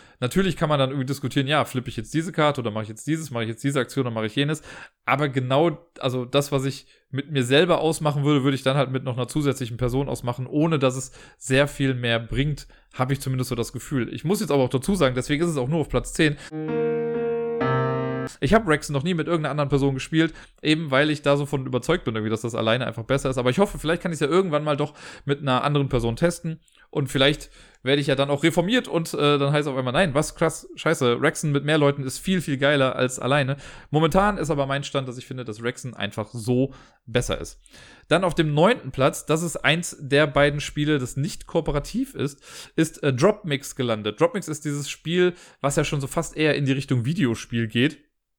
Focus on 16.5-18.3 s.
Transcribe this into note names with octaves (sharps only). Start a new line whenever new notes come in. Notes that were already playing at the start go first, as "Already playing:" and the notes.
Already playing: D#3
A#3
A#3
C3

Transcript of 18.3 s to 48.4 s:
Ich habe Rex noch nie mit irgendeiner anderen Person gespielt, eben weil ich da so von überzeugt bin, irgendwie, dass das alleine einfach besser ist. Aber ich hoffe, vielleicht kann ich es ja irgendwann mal doch mit einer anderen Person testen und vielleicht werde ich ja dann auch reformiert und äh, dann heißt auf einmal, nein, was krass, scheiße, Rexen mit mehr Leuten ist viel, viel geiler als alleine. Momentan ist aber mein Stand, dass ich finde, dass Rexen einfach so besser ist. Dann auf dem neunten Platz, das ist eins der beiden Spiele, das nicht kooperativ ist, ist äh, Dropmix gelandet. Dropmix ist dieses Spiel, was ja schon so fast eher in die Richtung Videospiel geht